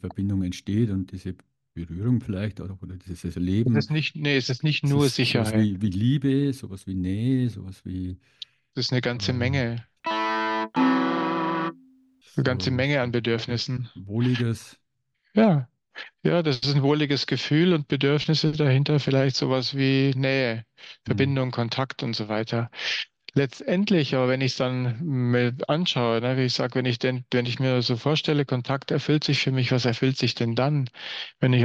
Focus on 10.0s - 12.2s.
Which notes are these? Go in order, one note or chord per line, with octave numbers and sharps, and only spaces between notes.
A3 E4
E3 F#3 C4